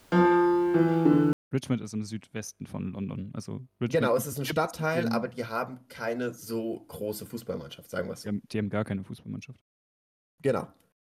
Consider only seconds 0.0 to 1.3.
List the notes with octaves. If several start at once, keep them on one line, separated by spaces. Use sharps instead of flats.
F3
E3
D3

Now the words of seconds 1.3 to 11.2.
Richmond ist im Südwesten von London. Also Richmond Genau, es ist ein Stadtteil, in- aber die haben keine so große Fußballmannschaft, sagen wir es Die so. haben, die haben gar keine Fußballmannschaft. Genau.